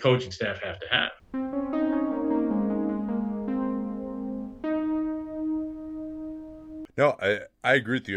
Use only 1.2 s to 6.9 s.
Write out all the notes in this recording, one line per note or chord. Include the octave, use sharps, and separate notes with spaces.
C4
C#4
D#4
C#4
A#3
A#3
G#3
G#3
G#3
A#3
C4
D#4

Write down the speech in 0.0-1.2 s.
coaching staff have to have.